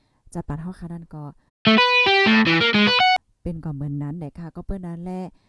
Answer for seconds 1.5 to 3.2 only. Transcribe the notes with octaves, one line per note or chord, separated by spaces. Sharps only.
A3
B4
G4
A2
E3
A#3
G#3
B4
F#5